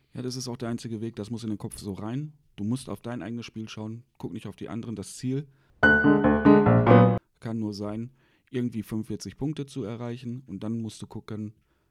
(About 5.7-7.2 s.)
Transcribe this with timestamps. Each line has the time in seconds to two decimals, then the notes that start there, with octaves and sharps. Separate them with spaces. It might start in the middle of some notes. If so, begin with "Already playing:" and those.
5.83 D2 F#6
6.04 D3 G#3
6.24 D2
6.45 D3 G#3
6.66 A#1
6.87 A#2 F#3 B3